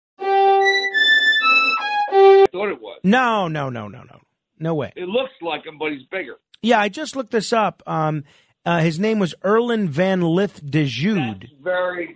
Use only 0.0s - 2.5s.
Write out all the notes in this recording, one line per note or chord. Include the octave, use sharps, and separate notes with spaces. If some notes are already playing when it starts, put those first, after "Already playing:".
G4
B6
A6
E6
G#5
G4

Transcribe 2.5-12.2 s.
thought it was. No, no, no, no, no, no way. It looks like him, but he's bigger. Yeah, I just looked this up. Um, uh, his name was Erland van Lidth de Jeude. Very